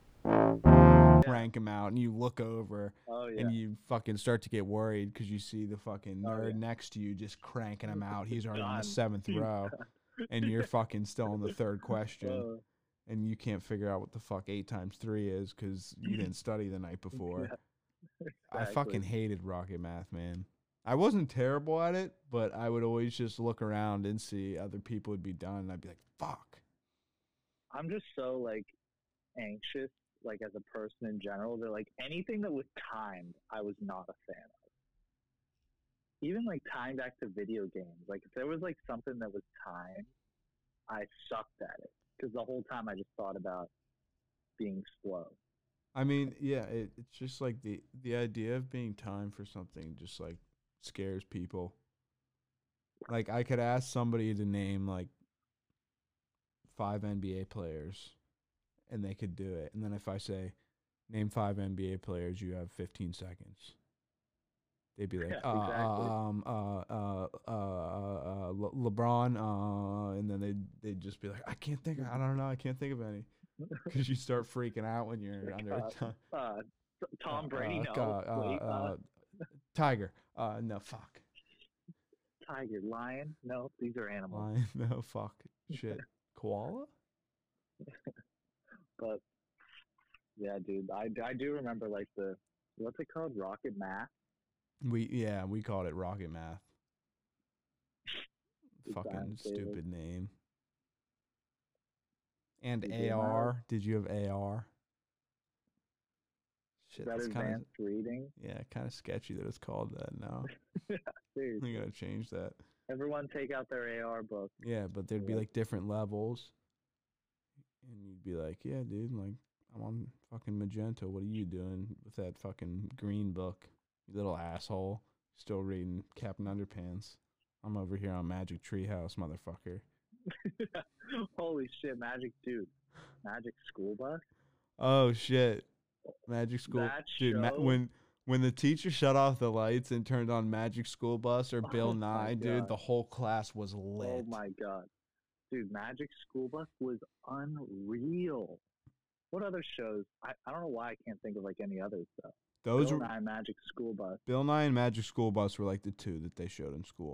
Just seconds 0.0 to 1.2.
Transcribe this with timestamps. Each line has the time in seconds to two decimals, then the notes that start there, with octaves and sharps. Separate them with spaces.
0.25 A1
0.66 D#2 C3 F3